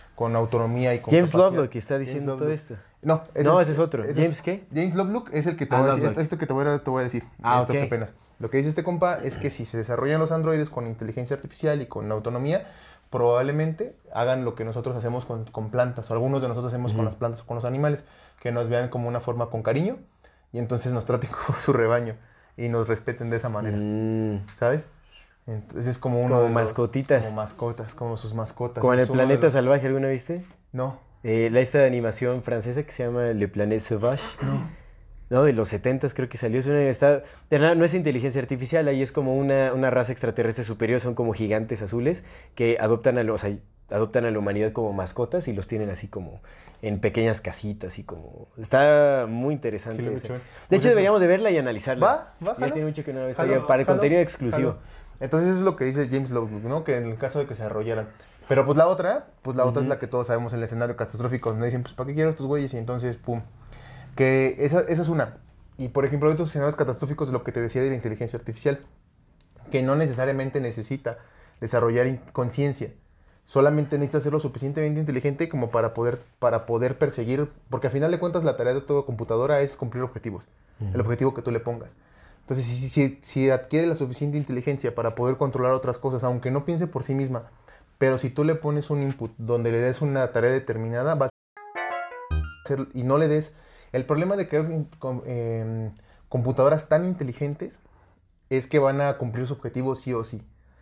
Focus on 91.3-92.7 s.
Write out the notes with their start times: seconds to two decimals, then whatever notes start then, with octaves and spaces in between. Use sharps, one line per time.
91.57 G#4
91.75 F4 A4 C5 D5 E5 F#5
91.90 F4 C#5 E5 C#6 E6 F6
92.11 B4
92.31 D#2 D#6 G6
92.44 F6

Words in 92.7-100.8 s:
ser, y no le des, el problema de crear em, computadoras tan inteligentes es que van a cumplir su objetivo sí o sí.